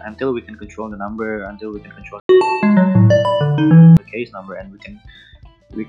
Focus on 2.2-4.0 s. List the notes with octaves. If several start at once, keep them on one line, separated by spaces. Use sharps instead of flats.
F#4
A5
G#3
F#3
A2
D5
B5
D3
D#4
E3